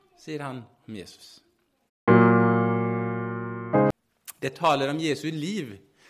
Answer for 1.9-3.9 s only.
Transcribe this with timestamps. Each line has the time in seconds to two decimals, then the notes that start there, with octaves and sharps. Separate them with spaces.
2.08 A#2 F#3 A#3
3.73 C#3 G#3 D#4 G#4 C5